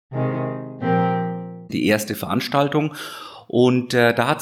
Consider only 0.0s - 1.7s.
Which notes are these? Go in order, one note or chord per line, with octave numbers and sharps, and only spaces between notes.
C3 D#3 G#3
A#2 F3 C4 G4 A#4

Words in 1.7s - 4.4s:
die erste Veranstaltung. Und äh, da hat